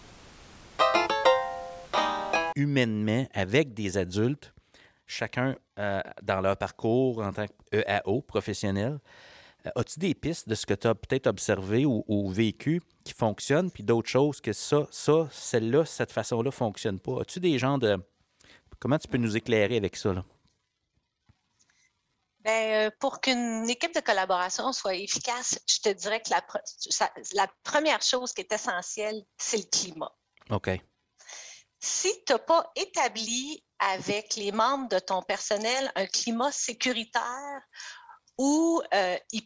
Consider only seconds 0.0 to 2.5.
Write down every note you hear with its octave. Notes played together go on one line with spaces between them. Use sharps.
G4 C5 D#5 E5
E3 F4 A4
A4 C#5
C5 F5 G5 A#5
G3 G#3 A#3 D#4
E3 G#5